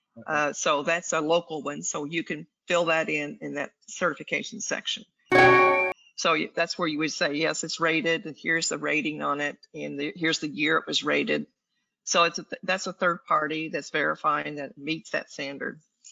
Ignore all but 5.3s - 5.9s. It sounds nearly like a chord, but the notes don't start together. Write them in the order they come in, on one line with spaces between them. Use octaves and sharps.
F#4 C#5 G5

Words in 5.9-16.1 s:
So that's where you would say, yes, it's rated, and here's the rating on it, and the, here's the year it was rated. So it's a, that's a third party that's verifying that meets that standard.